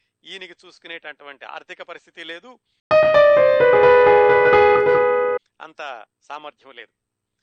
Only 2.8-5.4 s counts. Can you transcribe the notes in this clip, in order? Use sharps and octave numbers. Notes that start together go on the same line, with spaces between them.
D#5
D#5
D5
C5
B4
G#4
B4
G#4
B4
B4
G#4
G#4
B4
G#4